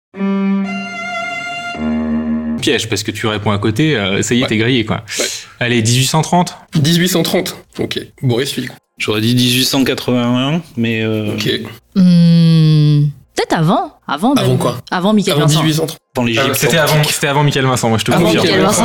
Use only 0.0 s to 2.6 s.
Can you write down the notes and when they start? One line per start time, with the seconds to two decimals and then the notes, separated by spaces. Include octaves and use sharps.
0.15 G3
0.68 F5
1.79 D#2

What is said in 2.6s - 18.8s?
piège, parce que tu réponds à côté, euh, ça y est, Ouais. t'es grillé, quoi. Ouais. Allez, 1830 1830. Ok. Boris, quoi J'aurais dit 1881, mais euh, Ok. Hmm, Avant. Avant. Avant quoi Avant Michael Avant Vincent. 1830. dans l'Égypte. Euh, C'était avant, c'était avant Michael Vincent, moi je te Avant confirme. Michael Vincent.